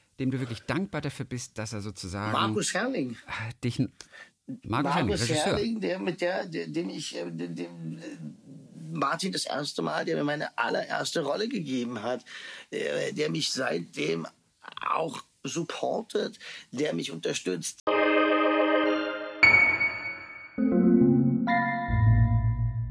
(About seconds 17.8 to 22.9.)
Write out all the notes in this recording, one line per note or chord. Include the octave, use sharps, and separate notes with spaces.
D#4 G#4 C5 D5 D#5
F6
C#7
A3 C4
F#3 A#3 C4 F4
C#3
F5 B5 A6 A#6 C7
A1 F2 A2
G#1 A#2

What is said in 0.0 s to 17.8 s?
dem du wirklich dankbar dafür bist, dass er sozusagen Markus Herrling. Ah, dich Markus, Herrling, Markus Regisseur. Herrling, der mit der, der dem ich, äh, dem, dem äh, Martin das erste Mal, der mir meine allererste Rolle gegeben hat, der, der mich seitdem auch supportet, der mich unterstützt.